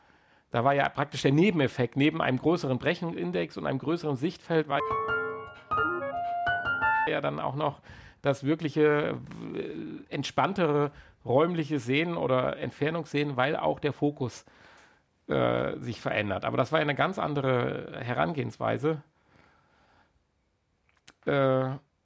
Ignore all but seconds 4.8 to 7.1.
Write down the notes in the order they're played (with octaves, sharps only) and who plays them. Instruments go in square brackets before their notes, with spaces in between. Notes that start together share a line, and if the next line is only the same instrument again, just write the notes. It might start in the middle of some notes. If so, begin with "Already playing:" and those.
Already playing: [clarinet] A4 [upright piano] C6
[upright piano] C#6
F6
D#6
[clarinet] A4 [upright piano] F6
[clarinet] D#4
F4
C#5
F5
[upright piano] F#6
F6
[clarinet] A5 [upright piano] F6